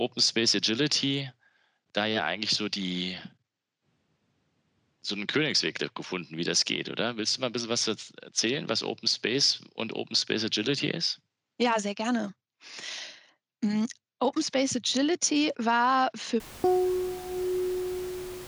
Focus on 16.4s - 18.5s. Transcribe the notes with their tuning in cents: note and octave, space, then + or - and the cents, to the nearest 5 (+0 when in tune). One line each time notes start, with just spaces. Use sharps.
F#4 -25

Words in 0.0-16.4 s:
Open Space Agility da ja eigentlich so die so einen Königsweg gefunden, wie das geht, oder? Willst du mal ein bisschen was erzählen, was Open Space und Open Space Agility ist? Ja, sehr gerne. Mm, Open Space Agility war für